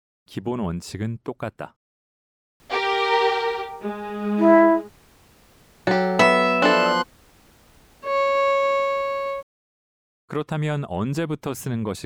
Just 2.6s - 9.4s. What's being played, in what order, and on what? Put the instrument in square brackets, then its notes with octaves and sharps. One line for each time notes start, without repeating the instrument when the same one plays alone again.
[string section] G4 A#4
G#3
[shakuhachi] E4
[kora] F#3 [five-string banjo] G4 A4
[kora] B3 [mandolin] E5
[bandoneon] F3 C6 F#6 [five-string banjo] D4 E4 A4
[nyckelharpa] C#5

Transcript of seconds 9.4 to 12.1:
그렇다면 언제부터 쓰는 것이